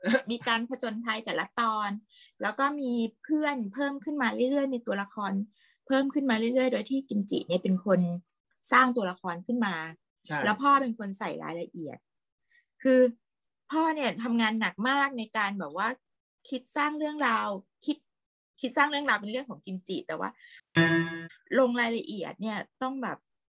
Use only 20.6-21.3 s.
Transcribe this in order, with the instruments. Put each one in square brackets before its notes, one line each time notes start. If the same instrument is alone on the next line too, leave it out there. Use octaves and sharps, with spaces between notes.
[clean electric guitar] E3